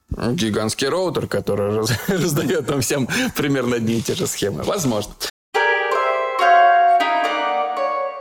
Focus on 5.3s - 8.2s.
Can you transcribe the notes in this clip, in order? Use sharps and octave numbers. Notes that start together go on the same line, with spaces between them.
G4 G#4 A#4 D5
C5 E5
F#4 C#5 F5 G6
D#4 E4 G5
A#3 D#4 D5 F#5
C#5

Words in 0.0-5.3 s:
Гигантский роутер, который раздает нам всем примерно одни и те же схемы. Возможно.